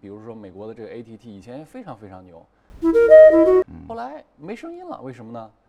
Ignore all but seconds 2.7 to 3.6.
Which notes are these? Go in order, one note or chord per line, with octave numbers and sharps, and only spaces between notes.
E4
A#4
D#5
E4
F#4